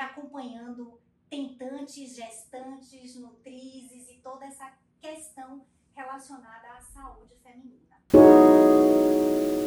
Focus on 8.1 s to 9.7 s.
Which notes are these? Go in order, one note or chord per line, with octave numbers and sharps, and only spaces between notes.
B3 D#4 E4 F#4 G#4 C#5